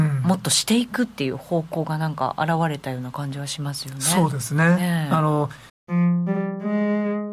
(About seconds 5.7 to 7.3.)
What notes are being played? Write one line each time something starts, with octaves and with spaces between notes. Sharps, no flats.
F3
G3
G#3